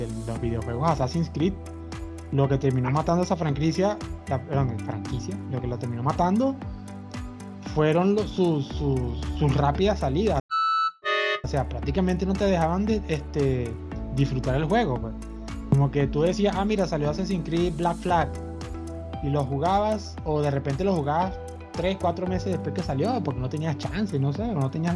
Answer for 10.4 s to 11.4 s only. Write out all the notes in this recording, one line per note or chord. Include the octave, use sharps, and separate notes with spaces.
E6 F#6
F#4 G#4 D5 D#5 D#6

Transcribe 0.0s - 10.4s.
los videojuegos Assassin's Creed. Lo que terminó matando esa franquicia, la, perdón, franquicia, lo que lo terminó matando fueron sus rápidas salidas.